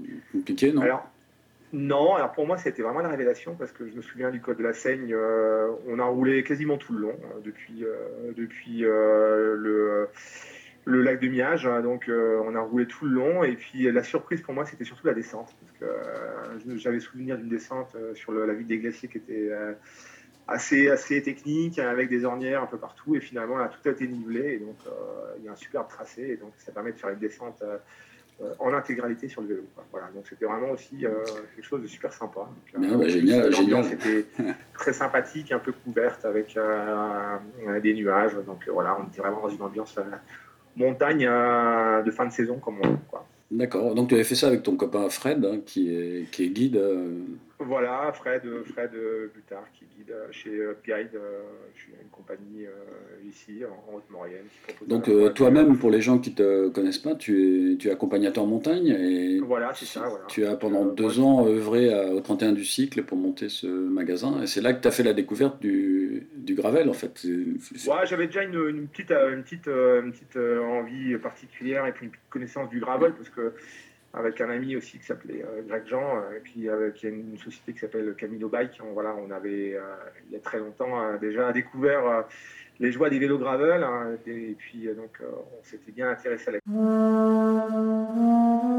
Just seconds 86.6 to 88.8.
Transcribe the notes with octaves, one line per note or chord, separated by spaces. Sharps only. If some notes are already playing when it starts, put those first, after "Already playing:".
G#3
A3
A3
A3
A#3
B3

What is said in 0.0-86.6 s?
compliqué, non? Alors, non, alors pour moi, c'était vraiment la révélation parce que je me souviens du col de la Seigne, euh, on a roulé quasiment tout le long, euh, depuis, euh, depuis euh, le, lac de Miage, hein, donc euh, on a roulé tout le long et puis la surprise pour moi, c'était surtout la descente parce que j'avais souvenir d'une descente sur la ville des glaciers qui était assez, assez technique, avec des ornières un peu partout, et finalement là tout a été nivelé, et donc il y a un superbe tracé, et donc ça permet de faire une descente en intégralité sur le vélo. Voilà, donc c'était vraiment aussi euh, quelque chose de super sympa. Donc, euh, Bien, bah, en plus, génial, l'ambiance génial. était très sympathique, un peu couverte avec euh, euh, des nuages, donc euh, voilà, on était vraiment dans une ambiance euh, montagne euh, de fin de saison comme on. D'accord. Donc tu avais fait ça avec ton copain Fred, hein, qui, est, qui est guide. Euh, Voilà, Fred, Fred Butard qui guide chez Guide, je suis une compagnie ici en Haute-Maurienne. Donc toi-même, pour les gens qui te connaissent pas, tu es, tu es accompagnateur montagne et voilà, c'est ça. Voilà. Tu as pendant deux ans œuvré au 31 du cycle pour monter ce magasin et c'est là que tu as fait la découverte du, du gravel en fait. Ouais, j'avais déjà une, une, petite, une petite, une petite envie particulière et puis une petite connaissance du gravel parce que avec un ami aussi qui s'appelait euh, Greg Jean, euh, et puis euh, qui a une société qui s'appelle Camino Bike. On, voilà, on avait il y a très longtemps déjà découvert les joies des vélos gravel, hein, et, puis donc on s'était bien intéressé à la